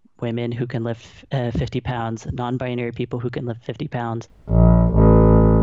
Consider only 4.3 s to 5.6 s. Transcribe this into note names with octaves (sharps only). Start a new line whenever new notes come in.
A#1
A1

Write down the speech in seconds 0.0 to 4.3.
women who can lift uh, 50 pounds, non binary people who can lift 50 pounds